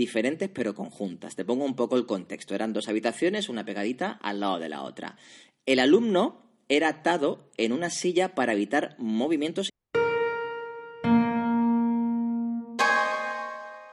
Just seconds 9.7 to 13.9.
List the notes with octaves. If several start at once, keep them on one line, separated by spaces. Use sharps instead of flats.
A#4
A#3
C5 D#5 G#5 C#6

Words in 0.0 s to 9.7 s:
diferentes pero conjuntas. Te pongo un poco el contexto. Eran dos habitaciones, una pegadita al lado de la otra. El alumno era atado en una silla para evitar movimientos